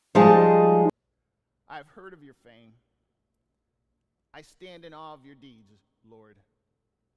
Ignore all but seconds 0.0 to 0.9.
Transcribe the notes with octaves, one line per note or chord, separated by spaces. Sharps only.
F3 G3 G#3 D#4 G#4 A5